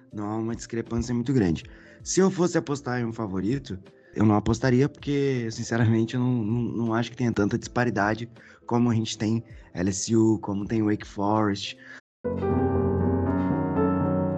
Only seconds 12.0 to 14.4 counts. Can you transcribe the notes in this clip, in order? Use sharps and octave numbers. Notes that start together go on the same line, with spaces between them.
F#1 B4
G4
E2 C3
G4
F#1
E2 C3
F#2
D#3 F#3
F#2 A4
D#3 F#3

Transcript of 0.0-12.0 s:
Não há uma discrepância muito grande. Se eu fosse apostar em um favorito, eu não apostaria porque, sinceramente, eu não, não, não, acho que tenha tanta disparidade como a gente tem LSU, como tem Wake Forest,